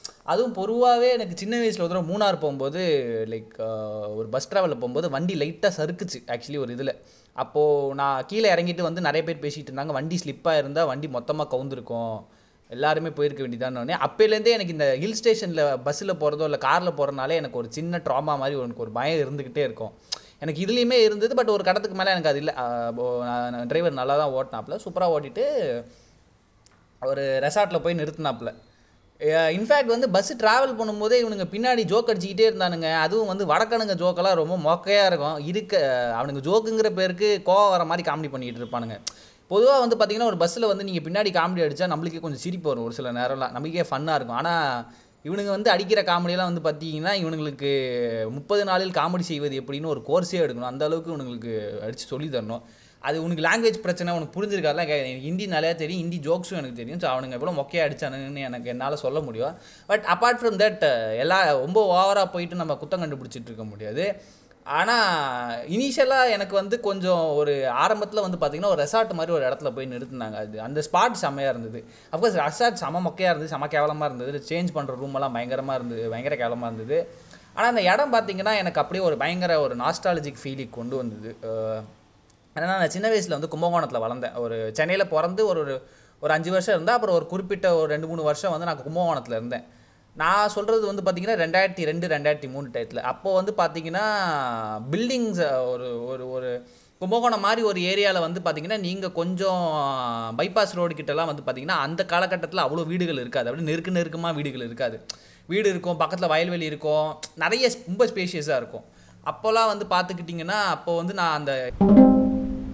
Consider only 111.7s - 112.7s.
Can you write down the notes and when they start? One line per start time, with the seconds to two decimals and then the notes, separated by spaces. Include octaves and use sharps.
111.81 G3
111.89 G#3
111.97 C4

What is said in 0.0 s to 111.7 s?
அதுவும் பொதுவாகவே எனக்கு சின்ன வயசில் ஒரு தடவை மூணார் போகும்போது லைக் ஒரு பஸ் ட்ராவலில் போகும்போது வண்டி லைட்டாக சறுக்குச்சு ஆக்சுவலி ஒரு இதில். அப்போது நான் கீழே இறங்கிட்டு வந்து நிறைய பேர் பேசிகிட்டு இருந்தாங்க. வண்டி ஸ்லிப்பாக இருந்தால் வண்டி மொத்தமாக கவுந்திருக்கும். எல்லாருமே போயிருக்க வேண்டியதானே அப்போலேருந்தே எனக்கு இந்த ஹில் ஸ்டேஷனில் பஸ்ஸில் போகிறதோ இல்லை காரில் போகிறனாலே எனக்கு ஒரு சின்ன ட்ராமா மாதிரி எனக்கு ஒரு பயம் இருந்துக்கிட்டே இருக்கும். எனக்கு இதுலேயுமே இருந்தது பட் ஒரு கடத்துக்கு மேலே எனக்கு அது இல்லை. டிரைவர் நல்லா தான் ஓட்டினாப்புல. சூப்பராக ஓட்டிட்டு ஒரு ரெசார்ட்டில் போய் நிறுத்தினாப்புல. இன்ஃபேக்ட் வந்து பஸ்ஸு ட்ராவல் பண்ணும்போதே இவனுங்க பின்னாடி ஜோக் அடிச்சுக்கிட்டே இருந்தானுங்க. அதுவும் வந்து வடக்கனுங்க ஜோக்கெல்லாம் ரொம்ப மொக்கையாக இருக்கும். இருக்க அவனுங்க ஜோக்குங்கிற பேருக்கு கோவம் வர மாதிரி காமெடி பண்ணிக்கிட்டு இருப்பானுங்க. பொதுவாக வந்து பார்த்திங்கன்னா ஒரு பஸ்ஸில் வந்து நீங்கள் பின்னாடி காமெடி அடித்தா நம்மளுக்கே கொஞ்சம் சிரிப்பு வரும் ஒரு சில நேரம்லாம். நமக்கே ஃபன்னாக இருக்கும். ஆனால் இவனுங்க வந்து அடிக்கிற காமெடியெல்லாம் வந்து பார்த்தீங்கன்னா இவனுங்களுக்கு முப்பது நாளில் காமெடி செய்வது எப்படின்னு ஒரு கோர்ஸே எடுக்கணும். அந்த அளவுக்கு இவனுங்களுக்கு அடித்து சொல்லி தரணும். அது உனக்கு லாங்குவேஜ் பிரச்சனை உனக்கு புரிஞ்சிருக்காதுலாம் கே- எனக்கு ஹிந்தி நிறையா தெரியும். ஹிந்தி ஜோக்ஸும் எனக்கு தெரியும். ஸோ அவனுங்க எவ்வளோ மொக்கையாக அடிச்சானுங்கன்னு எனக்கு என்னால் சொல்ல முடியும். பட் அப்பார்ட் ஃப்ரம் தட் எல்லா ரொம்ப ஓவராக போயிட்டு நம்ம குத்தம் கண்டுபிடிச்சிட்டு இருக்க முடியாது. ஆனால் இனிஷியலாக எனக்கு வந்து கொஞ்சம் ஒரு ஆரம்பத்தில் வந்து பார்த்திங்கன்னா ஒரு ரெசார்ட் மாதிரி ஒரு இடத்துல போய் நிறுத்தினாங்க அது. அந்த ஸ்பாட் செம்மையாக இருந்தது. அஃப்கோர்ஸ் ரெசார்ட் செம மொக்கையாக இருந்தது செம கேவலமாக இருந்தது. சேஞ்ச் பண்ணுற ரூமெல்லாம் பயங்கரமாக இருந்தது பயங்கர கேவலமாக இருந்தது. ஆனால் அந்த இடம் பார்த்தீங்கன்னா எனக்கு அப்படியே ஒரு பயங்கர ஒரு நாஸ்டாலஜிக் ஃபீலிங் கொண்டு வந்தது. ஏன்னா நான் சின்ன வயசில் வந்து கும்பகோணத்தில் வளர்ந்தேன். ஒரு சென்னையில் பிறந்து ஒரு ஒரு அஞ்சு வருஷம் இருந்தால் அப்புறம் ஒரு குறிப்பிட்ட ஒரு ரெண்டு மூணு வருஷம் வந்து நான் கும்பகோணத்தில் இருந்தேன். நான் சொல்கிறது வந்து பார்த்தீங்கன்னா ரெண்டாயிரத்தி ரெண்டு ரெண்டாயிரத்தி மூணு டயத்தில் அப்போது வந்து பார்த்தீங்கன்னா பில்டிங்ஸ் ஒரு ஒரு ஒரு கும்பகோணம் மாதிரி ஒரு ஏரியாவில் வந்து பார்த்தீங்கன்னா நீங்கள் கொஞ்சம் பைபாஸ் ரோடு கிட்டலாம் வந்து பார்த்தீங்கன்னா அந்த காலகட்டத்தில் அவ்வளோ வீடுகள் இருக்காது. அப்படி நெருக்க நெருக்கமாக வீடுகள் இருக்காது. வீடு இருக்கும் பக்கத்தில் வயல்வெளி இருக்கும் நிறைய ரொம்ப ஸ்பேஷியஸாக இருக்கும். அப்போல்லாம் வந்து பார்த்துக்கிட்டிங்கன்னா அப்போ வந்து நான் அந்த